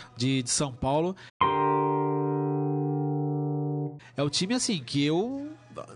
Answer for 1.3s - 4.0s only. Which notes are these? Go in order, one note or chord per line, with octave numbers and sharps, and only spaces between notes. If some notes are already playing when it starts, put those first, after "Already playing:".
D3 G4 A#4 C6